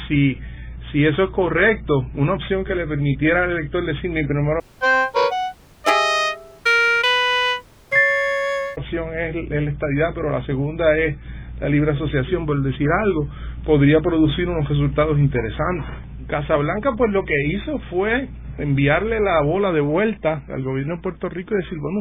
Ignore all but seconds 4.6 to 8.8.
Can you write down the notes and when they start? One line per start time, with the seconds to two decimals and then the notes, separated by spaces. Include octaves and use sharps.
4.83 C5 G5
5.15 A#4 B4 C#5
5.31 F#5
5.86 G4 G#4 D#5 E5
6.66 A#4
7.03 B4
7.92 C#5 A6 C7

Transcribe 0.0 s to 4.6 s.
si, si eso es correcto, una opción que le permitiera al elector decir mi primera